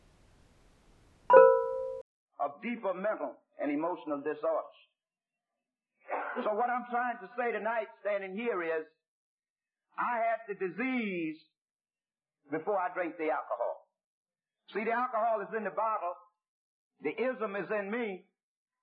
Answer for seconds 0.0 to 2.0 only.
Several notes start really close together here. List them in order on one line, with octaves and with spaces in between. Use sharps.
B5 C5 A#4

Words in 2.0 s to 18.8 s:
of deeper mental and emotional disorders. So what I'm trying to say tonight standing here is I had the disease before I drank the alcohol. See, the alcohol is in the bottle. The ism is in me.